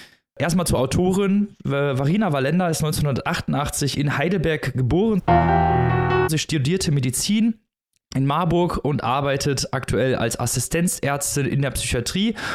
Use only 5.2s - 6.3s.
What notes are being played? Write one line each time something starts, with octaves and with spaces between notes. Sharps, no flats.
E2 F4
G4
B2
F#4
F#4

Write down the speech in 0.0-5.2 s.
Erstmal zur Autorin. Varina Valenda ist 1988 in Heidelberg geboren.